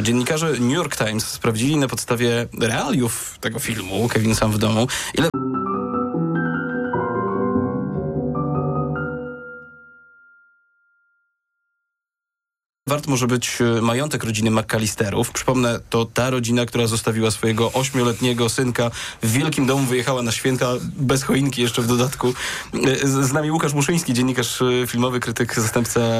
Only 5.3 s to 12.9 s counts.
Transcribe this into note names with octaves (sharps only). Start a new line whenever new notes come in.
C3 E6
G3 E6
D6
B3 D#6
B3 E6
E3
B3 G6
F#6
B3 F6
G6
B3
F#6
A#2 B5
C6
G3 C6
C#6
B3
C6
C2
D3
D#2
B3
D3 D6
D#2 D#6
B3 D#6
F6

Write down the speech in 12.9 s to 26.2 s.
wart może być majątek rodziny McAllisterów. Przypomnę, to ta rodzina, która zostawiła swojego ośmioletniego synka w wielkim domu, wyjechała na święta bez choinki jeszcze w dodatku. Z nami Łukasz Muszyński, dziennikarz filmowy, krytyk, zastępca